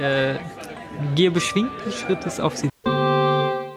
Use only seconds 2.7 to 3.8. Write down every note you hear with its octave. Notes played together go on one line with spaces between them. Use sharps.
D3 A#3 B3 G4 C5 D6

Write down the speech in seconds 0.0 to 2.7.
äh, gehe beschwingten Schrittes auf Sie